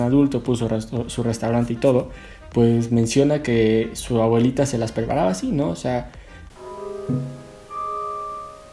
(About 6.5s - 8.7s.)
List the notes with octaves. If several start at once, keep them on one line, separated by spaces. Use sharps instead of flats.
G#2 C3 E3 F#4
G4 G#4
C#3 B3 E4
G#4 C#5 D#5 D6